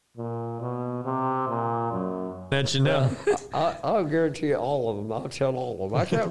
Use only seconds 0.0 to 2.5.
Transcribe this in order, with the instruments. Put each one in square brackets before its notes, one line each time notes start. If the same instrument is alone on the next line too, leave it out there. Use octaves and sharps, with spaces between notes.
[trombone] A#2
B2
C3
A#2
F#2